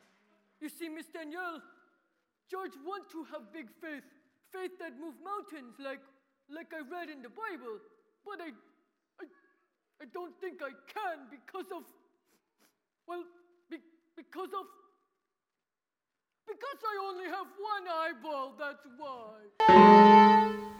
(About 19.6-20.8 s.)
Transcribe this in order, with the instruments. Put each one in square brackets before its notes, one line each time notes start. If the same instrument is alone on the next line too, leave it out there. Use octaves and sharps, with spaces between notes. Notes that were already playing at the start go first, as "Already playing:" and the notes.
Already playing: [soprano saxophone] A4
[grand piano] F#3
G#3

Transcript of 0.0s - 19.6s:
You see, Miss Danielle, George want to have big faith, faith that move mountains, like like I read in the Bible. But I, I, I don't think I can because of, well, be, because of, because I only have one eyeball. That's why.